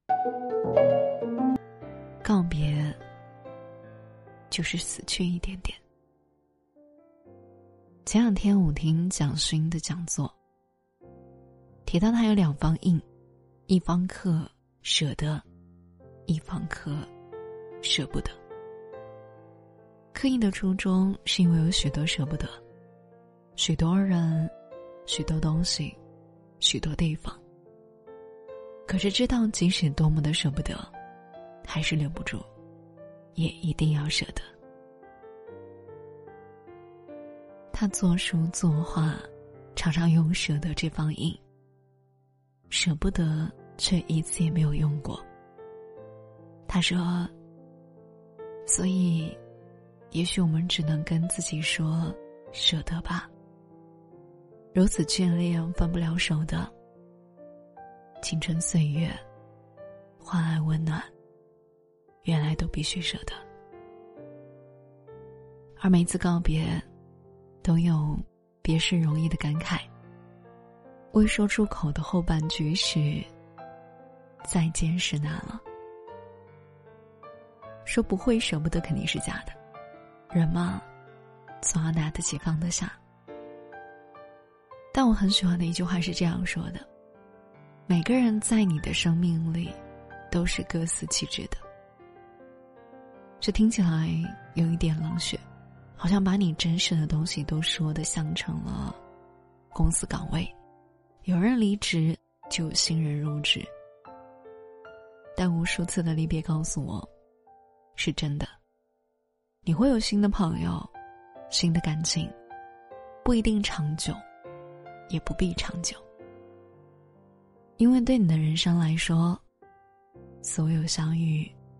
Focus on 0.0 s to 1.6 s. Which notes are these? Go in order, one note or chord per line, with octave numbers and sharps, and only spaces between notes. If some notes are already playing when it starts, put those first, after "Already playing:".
F#5
B3
A4
E1
C#5
F5
A#3
C4